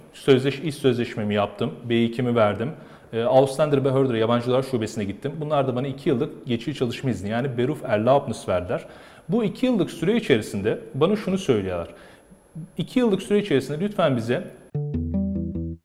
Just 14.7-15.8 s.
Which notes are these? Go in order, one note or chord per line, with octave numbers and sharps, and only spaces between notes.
D3
E2
G3
E2
E2